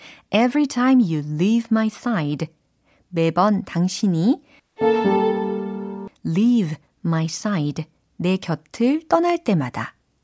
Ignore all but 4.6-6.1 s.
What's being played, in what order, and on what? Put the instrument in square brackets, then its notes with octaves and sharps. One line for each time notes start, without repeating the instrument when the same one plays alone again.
[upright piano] A#3 [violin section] A4
[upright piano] G3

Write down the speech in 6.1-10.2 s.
leave my side. 내 곁을 떠날 때마다.